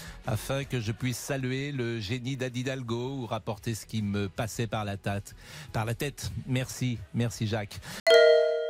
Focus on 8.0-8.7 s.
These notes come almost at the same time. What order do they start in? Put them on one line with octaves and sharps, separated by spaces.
E5 A#4 D#5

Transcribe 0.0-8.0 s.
afin que je puisse saluer le génie d'Adidalgo ou rapporter ce qui me passait par la tête. Par la tête. Merci, merci Jacques.